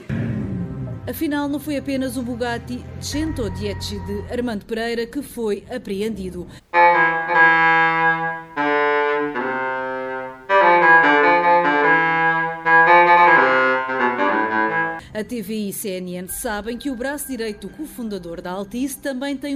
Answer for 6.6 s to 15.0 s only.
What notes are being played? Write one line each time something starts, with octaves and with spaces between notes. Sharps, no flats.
F3
E3
F3
E3
D3
B2
C3
G3
F3
E3
D3
F3
F3
D3
E3
E3
F3
F3
F3
E3
C3
C3
B2
G2
A2
A2
E3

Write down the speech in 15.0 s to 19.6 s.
A TVI e CNN sabem que o braço direito do cofundador da Altice também tem